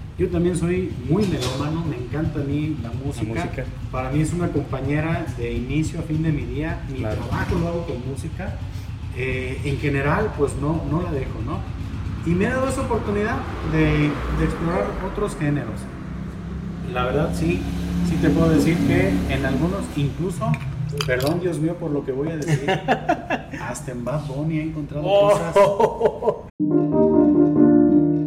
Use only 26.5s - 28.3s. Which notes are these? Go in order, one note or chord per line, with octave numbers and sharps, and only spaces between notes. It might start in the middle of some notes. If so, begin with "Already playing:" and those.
D#3
D4 F4
D#2 D#4 G4
D#4
D4 F4
D#3
D4 F4
D#2 D4 F4
D#3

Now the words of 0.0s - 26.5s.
Yo también soy muy melómano, me encanta a mí la música. música. Para mí es una compañera de inicio a fin de mi día. Mi Claro. trabajo lo hago con música. Eh, en general, pues no, no la dejo, ¿no? Y me he dado esa oportunidad de, de explorar otros géneros. La verdad, sí, sí te puedo decir que en algunos, incluso, perdón Dios mío por lo que voy a decir, hasta en Bad Bunny he encontrado cosas, Oh.